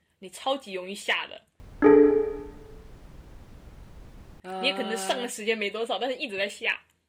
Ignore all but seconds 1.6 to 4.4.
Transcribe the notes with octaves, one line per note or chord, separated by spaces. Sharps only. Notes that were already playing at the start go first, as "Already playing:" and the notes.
D4 G#4 A4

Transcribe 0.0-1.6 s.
你超级容易下的。